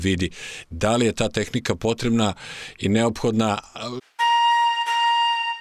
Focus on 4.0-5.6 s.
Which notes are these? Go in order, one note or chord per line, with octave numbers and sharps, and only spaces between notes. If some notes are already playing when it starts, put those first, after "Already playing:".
A#5
A#5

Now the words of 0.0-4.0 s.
vidi. Da li je ta tehnika potrebna i neophodna,